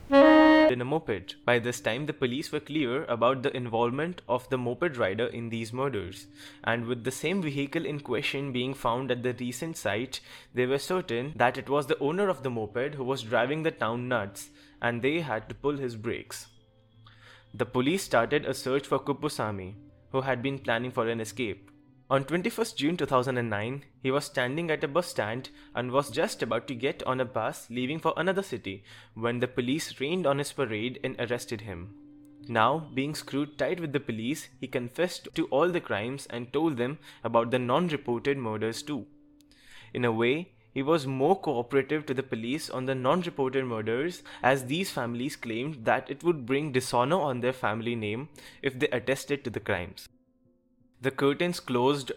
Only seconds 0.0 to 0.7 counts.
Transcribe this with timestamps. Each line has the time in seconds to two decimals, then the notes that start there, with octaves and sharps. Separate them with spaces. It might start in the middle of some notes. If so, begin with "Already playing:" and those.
0.12 C#4
0.22 D#4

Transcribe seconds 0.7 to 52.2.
in a moped. By this time, the police were clear about the involvement of the moped rider in these murders, and with the same vehicle in question being found at the recent site, they were certain that it was the owner of the moped who was driving the town nuts, and they had to pull his brakes. The police started a search for Kuppusamy, who had been planning for an escape. On 21st June 2009, he was standing at a bus stand and was just about to get on a bus leaving for another city when the police rained on his parade and arrested him. Now, being screwed tight with the police, he confessed to all the crimes and told them about the non reported murders too. In a way, he was more cooperative to the police on the non reported murders, as these families claimed that it would bring dishonor on their family name if they attested to the crimes. The curtains closed